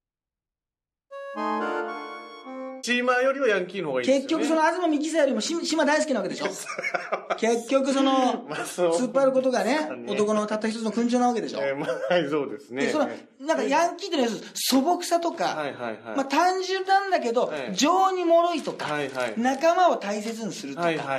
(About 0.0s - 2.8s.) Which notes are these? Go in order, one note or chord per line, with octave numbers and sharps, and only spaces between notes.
C#5
A3 D#4 G#5 C6
D4 F4 A4 A#4 F5 F#5
C#6
C4